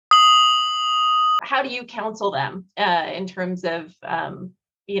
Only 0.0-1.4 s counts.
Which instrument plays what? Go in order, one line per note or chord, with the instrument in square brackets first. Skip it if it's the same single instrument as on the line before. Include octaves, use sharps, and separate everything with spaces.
[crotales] D#6 F#7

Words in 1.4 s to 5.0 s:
how do you counsel them uh, in terms of um, you